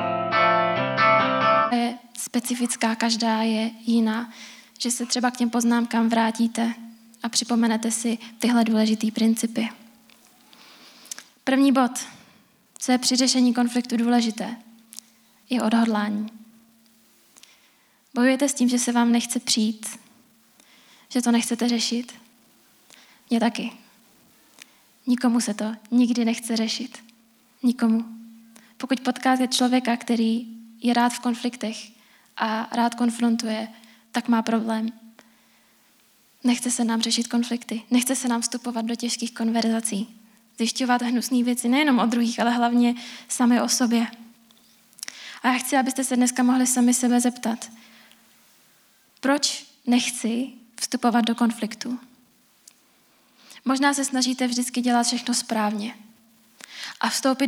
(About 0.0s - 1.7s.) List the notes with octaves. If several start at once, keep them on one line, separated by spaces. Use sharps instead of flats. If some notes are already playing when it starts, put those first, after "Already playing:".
Already playing: A2 F3 C4
A2 F3 A3 D4
C3 G3
A3 D4
C3 G3 C4
A3 D4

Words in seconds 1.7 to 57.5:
je specifická, každá je jiná, že se třeba k těm poznámkám vrátíte a připomenete si tyhle důležité principy. První bod, co je při řešení konfliktu důležité, je odhodlání. Bojujete s tím, že se vám nechce přijít, že to nechcete řešit? Mně taky. Nikomu se to nikdy nechce řešit. Nikomu. Pokud potkáte člověka, který je rád v konfliktech a rád konfrontuje, tak má problém. Nechce se nám řešit konflikty, nechce se nám vstupovat do těžkých konverzací, zjišťovat hnusné věci nejenom o druhých, ale hlavně sami o sobě. A já chci, abyste se dneska mohli sami sebe zeptat, proč nechci vstupovat do konfliktu? Možná se snažíte vždycky dělat všechno správně a vstoupit